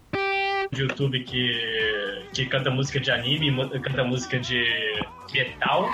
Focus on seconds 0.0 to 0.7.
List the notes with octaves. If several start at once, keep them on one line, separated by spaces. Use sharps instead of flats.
G4